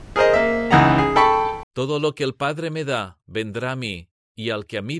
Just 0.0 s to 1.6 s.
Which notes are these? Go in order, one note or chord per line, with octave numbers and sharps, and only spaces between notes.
G#4 A#4 C5 D#5
A#3 E5
C#2 E3 D#4 F#5 A#5
G#4
A4 G5 A5 B5 C#6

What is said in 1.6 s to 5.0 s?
Todo lo que el Padre me da vendrá a mí, y al que a mí